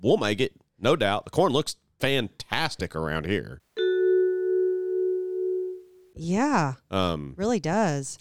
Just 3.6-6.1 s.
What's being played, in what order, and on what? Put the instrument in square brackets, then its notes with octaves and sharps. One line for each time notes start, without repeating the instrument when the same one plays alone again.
[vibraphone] F#4 A4